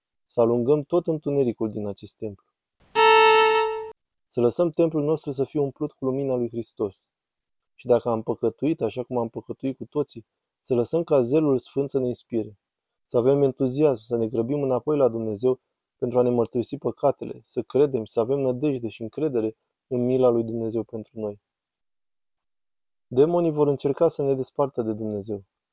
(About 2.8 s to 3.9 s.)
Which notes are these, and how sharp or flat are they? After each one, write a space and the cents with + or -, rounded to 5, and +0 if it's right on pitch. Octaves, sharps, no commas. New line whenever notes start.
A4 +0 A#5 +0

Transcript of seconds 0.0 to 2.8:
Să alungăm tot întunericul din acest templu.